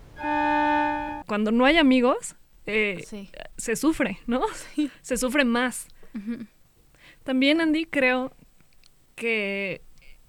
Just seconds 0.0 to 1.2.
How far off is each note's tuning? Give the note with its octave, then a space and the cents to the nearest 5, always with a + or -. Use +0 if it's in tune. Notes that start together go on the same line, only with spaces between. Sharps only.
D4 +25 G#5 +0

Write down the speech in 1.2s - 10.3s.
Cuando no hay amigos, eh, Sí. se sufre, ¿no? Se sufre más. También, Andy, creo que